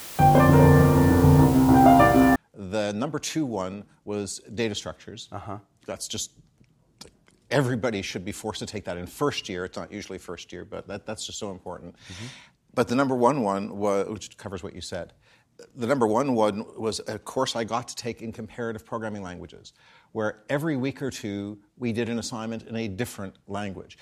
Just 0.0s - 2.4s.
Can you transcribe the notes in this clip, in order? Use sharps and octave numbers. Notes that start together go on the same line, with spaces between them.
G1 G5
F2 C5
D5
D3 A#4
G1 C5
G1
F2
D3
G1
C2
C3
C2
G5
C3 F5
C2 D5
C3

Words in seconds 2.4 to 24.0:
The number two one was data structures. Uh-huh. That's just everybody should be forced to take that in first year. It's not usually first year, but that, that's just so important. But the number one one, was, which covers what you said, the number one one was a course I got to take in comparative programming languages, where every week or two we did an assignment in a different language.